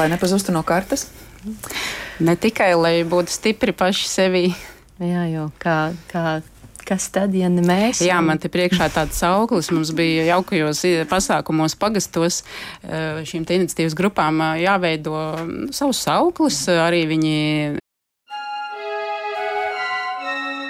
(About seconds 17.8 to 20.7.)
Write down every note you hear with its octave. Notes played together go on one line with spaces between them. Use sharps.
G#5 F6
G#4 E5
F#5
C6 F6 B6
C#4 E6 A#6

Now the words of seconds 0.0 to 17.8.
Lai nepazustu no kartes? Ne tikai, lai būtu stipri paši sevi. Jā, jo kā, kā kas tad, ja ne mēs? Jā, man te priekšā tāds auglis. Mums bija jaukajos pasākumos, pagastos eh, šīm iniciatīvas grupām eh, jāveido savus auglis. Arī viņi,